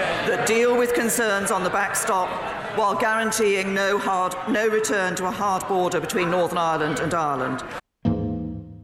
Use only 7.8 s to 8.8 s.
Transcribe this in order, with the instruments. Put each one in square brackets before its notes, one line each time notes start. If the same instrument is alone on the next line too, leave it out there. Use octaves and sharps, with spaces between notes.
[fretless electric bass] D#2 G#2 E3 A#3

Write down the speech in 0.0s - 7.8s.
that deal with concerns on the backstop while guaranteeing no, hard, no return to a hard border between Northern Ireland and Ireland.